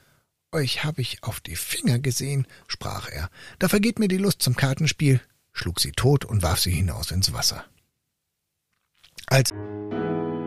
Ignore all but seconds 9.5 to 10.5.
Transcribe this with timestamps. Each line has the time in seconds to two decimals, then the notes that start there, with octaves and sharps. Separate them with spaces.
9.51 G#2
9.91 E3 G#3 B3 E4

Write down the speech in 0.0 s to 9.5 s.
Euch hab ich auf die Finger gesehen, sprach er. Da vergeht mir die Lust zum Kartenspiel, schlug sie tot und warf sie hinaus ins Wasser. Als